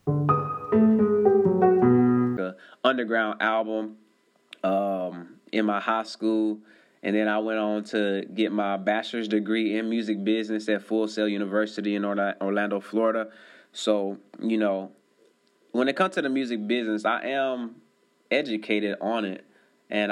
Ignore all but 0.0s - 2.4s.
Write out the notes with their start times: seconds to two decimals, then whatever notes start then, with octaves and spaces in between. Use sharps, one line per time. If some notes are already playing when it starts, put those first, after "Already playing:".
0.07 D3
0.29 D#6
0.72 A3
0.99 G#3
1.25 G4
1.45 F#3
1.62 F#4
1.82 B2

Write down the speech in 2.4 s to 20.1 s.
a underground album um, in my high school. And then I went on to get my bachelor's degree in music business at Full Sail University in Orlando, Florida. So, you know, when it comes to the music business, I am educated on it and